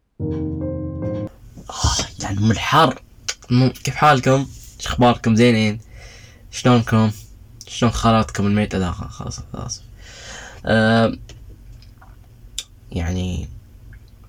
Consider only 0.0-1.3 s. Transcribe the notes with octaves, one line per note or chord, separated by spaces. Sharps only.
F1 D#2 D#3 A#4
C5
A#1 G#2 D#3 C5